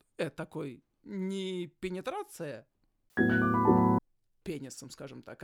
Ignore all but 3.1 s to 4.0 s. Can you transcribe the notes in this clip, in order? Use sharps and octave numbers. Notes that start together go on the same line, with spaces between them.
A2 F#3 B3 G#6
F#6
D6
B5
A2 F#3 B3 A5
B5